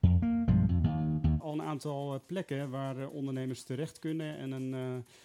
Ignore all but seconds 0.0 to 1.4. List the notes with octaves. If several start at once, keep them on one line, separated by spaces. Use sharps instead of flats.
F2
A#3
B1 G2 F3 G#3
F2
D#2
D#2